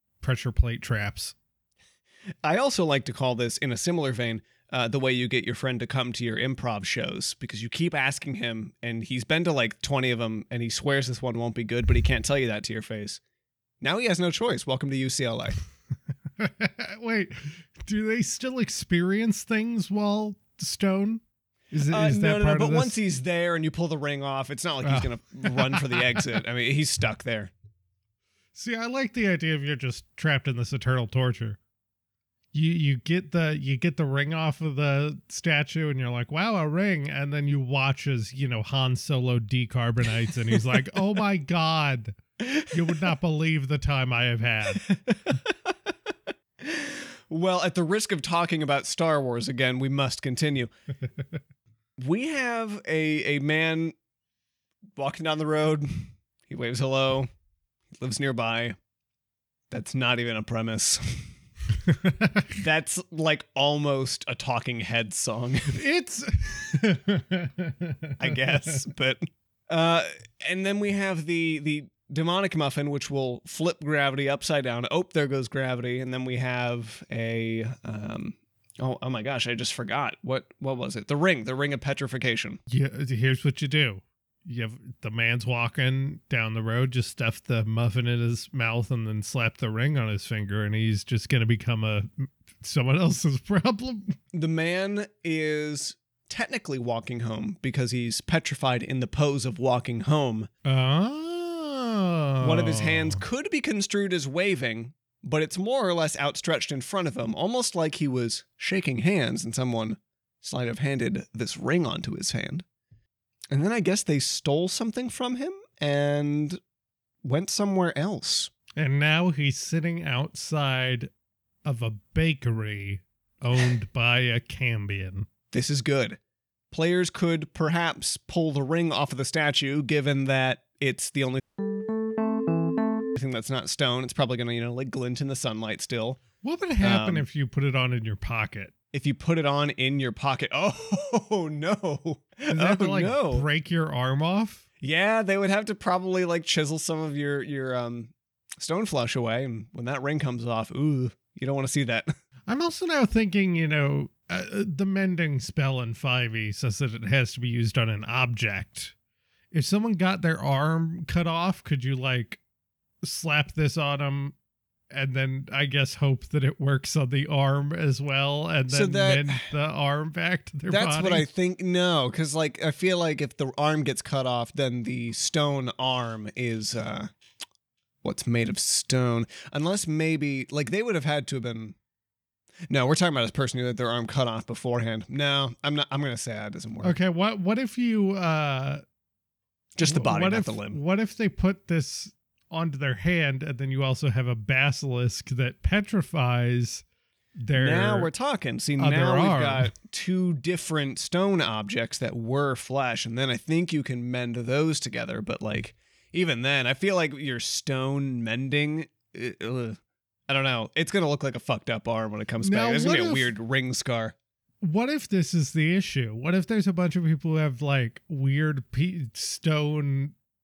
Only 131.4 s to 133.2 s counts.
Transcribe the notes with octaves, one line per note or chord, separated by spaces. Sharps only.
G3 A4
A3 A4
A3 C4
E3 C4
A3 A4